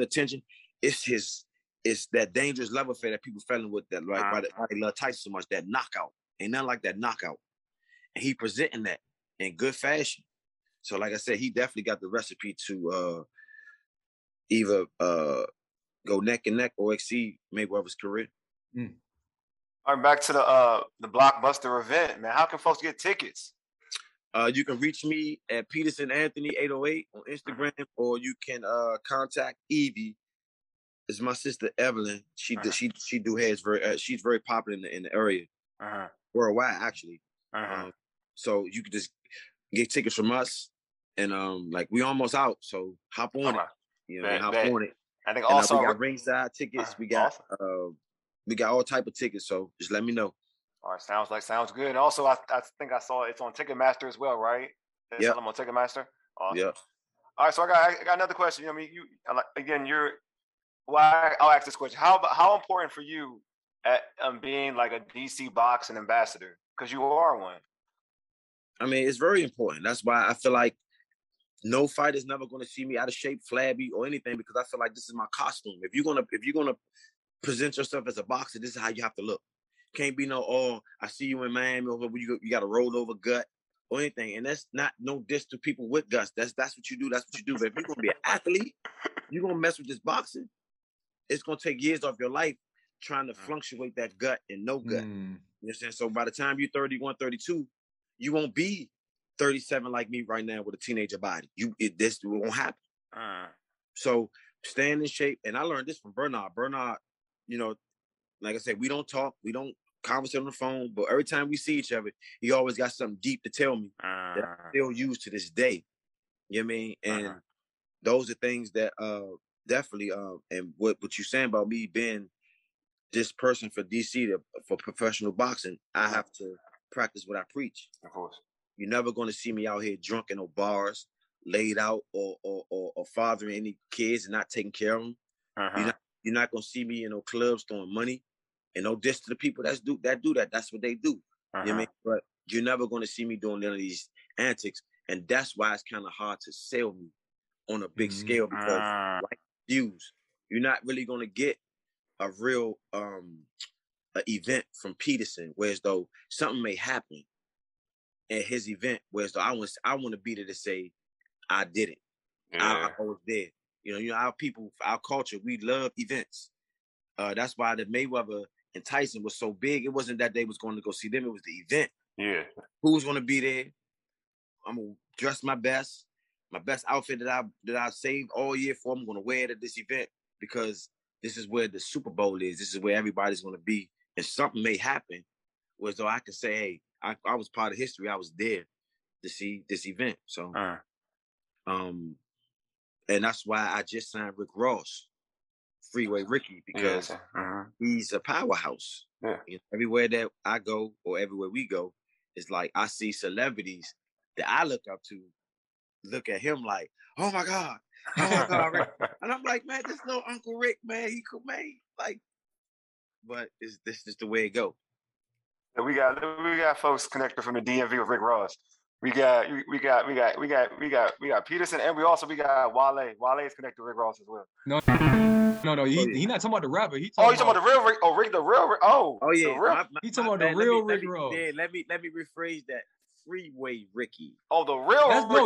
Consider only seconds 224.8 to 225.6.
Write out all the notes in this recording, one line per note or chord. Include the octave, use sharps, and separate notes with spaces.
B2
E3
D#3
C3
A3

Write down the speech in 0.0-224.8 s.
attention. It's his it's that dangerous level affair that people fell in with that like why, they- why they love Tyson so much. That knockout ain't nothing like that knockout, and he presenting that in good fashion. So like I said, he definitely got the recipe to uh either uh go neck and neck or exceed Mayweather's career. Mm. All right, back to the uh the blockbuster event, man. How can folks get tickets? Uh, you can reach me at Peterson Anthony 808 on Instagram, or you can uh contact Evie. It's my sister Evelyn. She do, she she do hairs very. Uh, she's very popular in the, in the area Uh-huh. worldwide, actually. Uh-huh. Um, so you can just get tickets from us, and um, like we almost out. So hop on it. You know, Bet, hop bet. on it. I think And, uh, also we got ringside tickets. We got uh, we got all type of tickets. So just let me know. All right, sounds like sounds good. And also, I, I think I saw it's on Ticketmaster as well, right? Yeah, them on Ticketmaster. Awesome. Yeah. All right, so I got I got another question. You know, I mean, you again, you're. Why I'll ask this question: How how important for you at um, being like a DC boxing ambassador? Because you are one. I mean, it's very important. That's why I feel like no fighter's never going to see me out of shape, flabby, or anything because I feel like this is my costume. If you're gonna if you're gonna present yourself as a boxer, this is how you have to look. Can't be no oh I see you in Miami or you you got a rolled over gut or anything, and that's not no diss to people with guts. That's that's what you do. That's what you do. But if you're gonna be an athlete, you're gonna mess with this boxing. It's gonna take years off your life trying to fluctuate that gut and no gut. You know what I'm saying? So by the time you're 31, 32, you won't be 37 like me right now with a teenager body. You it this won't happen. Uh, So staying in shape, and I learned this from Bernard. Bernard, you know, like I said, we don't talk, we don't conversate on the phone, but every time we see each other, he always got something deep to tell me that I still use to this day. You know what I mean? And those are things that uh definitely um and what what you saying about me being this person for DC to, for professional boxing, I have to practice what I preach. Of course. You're never going to see me out here drunk in no bars, laid out, or or, or, or fathering any kids and not taking care of them. Uh-huh. You're not, you're not going to see me in no clubs throwing money. And no diss to the people that's do that do that. That's what they do. You know what I Uh-huh. mean? But you're never going to see me doing none of these antics, and that's why it's kind of hard to sell me on a big scale because Ah. like views, you're not really going to get a real um a event from Peterson, whereas though something may happen at his event, whereas though I want I want to be there to say I did it. I, I was there. You know, you know, our people, our culture, we love events. Uh, that's why the Mayweather and Tyson was so big. It wasn't that they was going to go see them; it was the event. Yeah. Who was going to be there? I'm gonna dress my best, my best outfit that I that I saved all year for. I'm gonna wear it at this event because this is where the Super Bowl is. This is where everybody's gonna be, and something may happen. Whereas though I can say, hey, I, I was part of history. I was there to see this event. So, Uh. um, and that's why I just signed Rick Ross, Freeway Ricky, because Yes. Uh-huh. he's a powerhouse. Yeah. You know, everywhere that I go or everywhere we go, it's like I see celebrities that I look up to, look at him like, oh my God, oh my God, Rick. and I'm like, man, this little Uncle Rick, man. He could make like, but it's, this is the way it go. We got we got folks connected from the DMV with Rick Ross. We got we got we got we got we got we got Peterson and we also we got Wale. Wale is connected to Rick Ross as well. No,